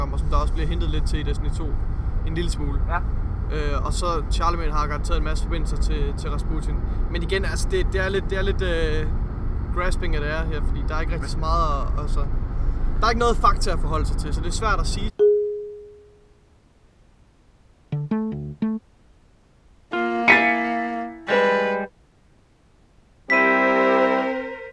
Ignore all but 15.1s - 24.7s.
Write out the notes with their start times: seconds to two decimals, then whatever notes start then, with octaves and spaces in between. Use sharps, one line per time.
15.19 G#4
17.92 D3
18.11 A3
18.32 D2
18.62 A3
19.93 A#3 F4
20.28 E4 F5 G#5 A6 B6 C#7
21.28 G3 G#3 B4
23.30 G3 C4 E4 G4 A#4 C5 B6 D#7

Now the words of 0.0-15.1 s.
om, og som der også bliver hentet lidt til i Destiny 2. En lille smule. Ja. Øh, og så Charlemagne har garanteret en masse forbindelser til, til Rasputin. Men igen, altså, det, det er lidt, det er lidt uh, grasping af det er her, fordi der er ikke rigtig så meget at, altså, der er ikke noget fakta at forholde sig til, så det er svært at sige